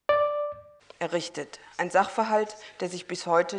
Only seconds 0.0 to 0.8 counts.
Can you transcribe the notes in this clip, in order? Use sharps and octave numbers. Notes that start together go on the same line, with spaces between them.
D5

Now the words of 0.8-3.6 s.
errichtet. Ein Sachverhalt, der sich bis heute